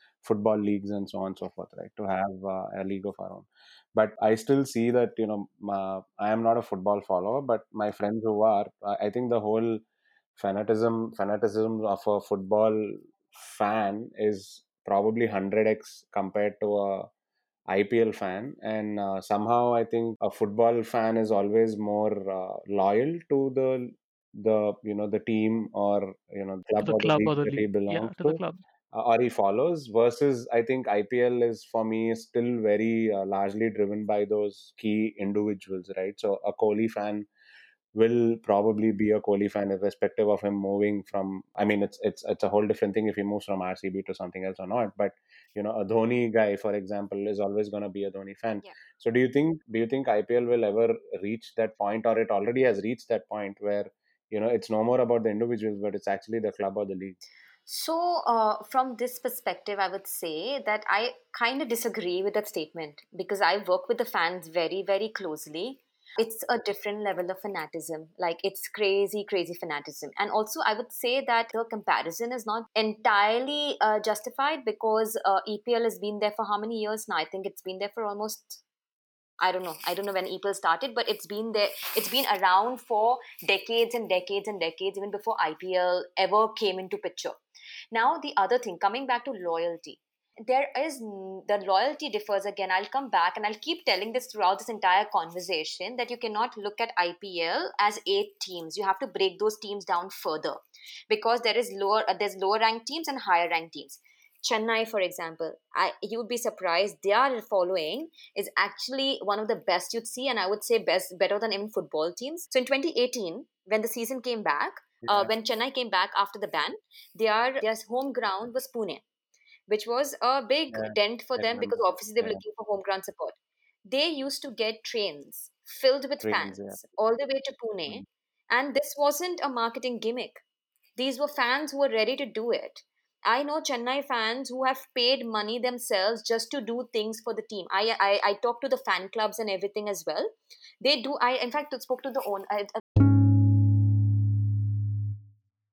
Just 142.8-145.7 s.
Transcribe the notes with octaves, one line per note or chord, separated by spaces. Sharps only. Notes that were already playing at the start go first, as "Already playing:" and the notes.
G#2 C#4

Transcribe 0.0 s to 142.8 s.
football leagues and so on and so forth, right? To have uh, a league of our own. But I still see that you know uh, I am not a football follower, but my friends who are, I think the whole fanatism fanaticism of a football fan is probably 100x compared to a IPL fan, and uh, somehow I think a football fan is always more uh, loyal to the the you know the team or you know club the or club league or the that he league. Yeah, to to the club. Uh, or he follows versus I think IPL is for me still very uh, largely driven by those key individuals, right? So a Kohli fan will probably be a Kohli fan irrespective of him moving from. I mean, it's it's it's a whole different thing if he moves from RCB to something else or not. But you know, a Dhoni guy, for example, is always going to be a Dhoni fan. Yeah. So do you think do you think IPL will ever reach that point, or it already has reached that point where you know it's no more about the individuals, but it's actually the club or the league? So, uh, from this perspective, I would say that I kind of disagree with that statement because I work with the fans very, very closely. It's a different level of fanatism. Like, it's crazy, crazy fanatism. And also, I would say that the comparison is not entirely uh, justified because uh, EPL has been there for how many years now? I think it's been there for almost I don't know. I don't know when EPL started, but it's been there. It's been around for decades and decades and decades, even before IPL ever came into picture. Now, the other thing, coming back to loyalty, there is the loyalty differs again. I'll come back and I'll keep telling this throughout this entire conversation that you cannot look at IPL as eight teams. You have to break those teams down further because there is lower, uh, there's lower ranked teams and higher ranked teams. Chennai, for example, I you would be surprised. Their following is actually one of the best you'd see, and I would say best, better than even football teams. So in 2018, when the season came back, uh, when Chennai came back after the ban, their their home ground was Pune, which was a big Yeah, dent for them because obviously they were Yeah. looking for home ground support. They used to get trains filled with Trains, fans yeah. all the way to Pune, Mhm. and this wasn't a marketing gimmick. These were fans who were ready to do it. I know Chennai fans who have paid money themselves just to do things for the team. I I, I talk to the fan clubs and everything as well. They do. I in fact spoke to the own uh,